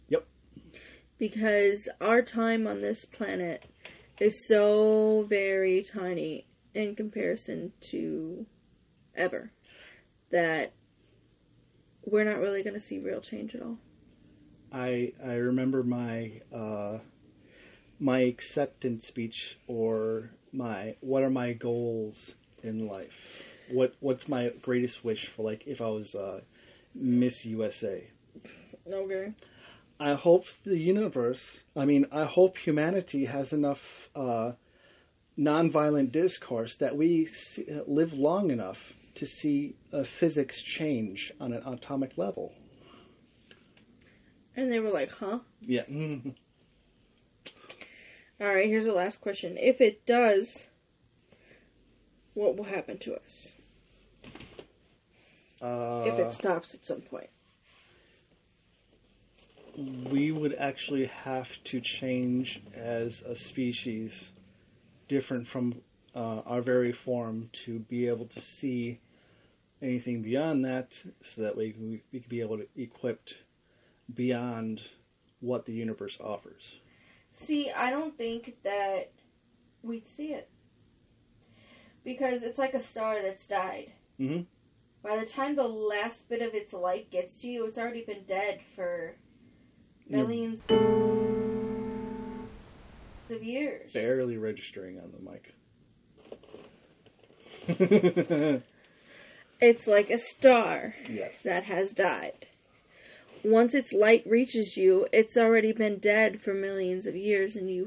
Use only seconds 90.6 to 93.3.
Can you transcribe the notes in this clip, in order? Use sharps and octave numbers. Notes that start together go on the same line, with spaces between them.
B2 G#3 A3 A4 F#7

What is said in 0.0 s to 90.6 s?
Yep. Because our time on this planet is so very tiny in comparison to ever that we're not really going to see real change at all. I I remember my uh, my acceptance speech or my what are my goals in life? What what's my greatest wish for like if I was uh, Miss USA? Okay. I hope the universe. I mean, I hope humanity has enough uh, nonviolent discourse that we see, live long enough to see uh, physics change on an atomic level. And they were like, huh? Yeah. All right, here's the last question. If it does, what will happen to us Uh, if it stops at some point? we would actually have to change as a species, different from uh, our very form, to be able to see anything beyond that, so that we we, we could be able to equip beyond what the universe offers. See, I don't think that we'd see it. Because it's like a star that's died. hmm By the time the last bit of its light gets to you, it's already been dead for You're millions